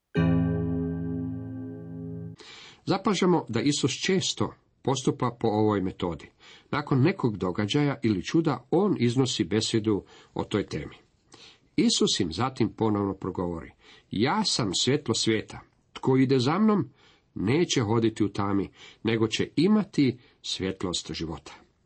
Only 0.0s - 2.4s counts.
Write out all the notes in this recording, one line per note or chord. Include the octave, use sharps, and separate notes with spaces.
F2 A2 E3 C4 G#4 G6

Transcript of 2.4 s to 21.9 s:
Zapažamo da Isus često postupa po ovoj metodi. Nakon nekog događaja ili čuda, on iznosi besjedu o toj temi. Isus im zatim ponovno progovori, ja sam svjetlo svijeta, tko ide za mnom, neće hoditi u tami, nego će imati svjetlost života.